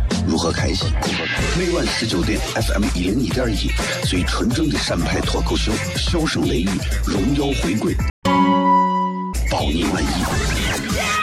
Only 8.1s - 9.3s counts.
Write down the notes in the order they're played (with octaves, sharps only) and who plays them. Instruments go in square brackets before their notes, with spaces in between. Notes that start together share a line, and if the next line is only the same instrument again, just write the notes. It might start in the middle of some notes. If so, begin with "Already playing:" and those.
[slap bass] F#3 [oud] C#4 [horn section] B5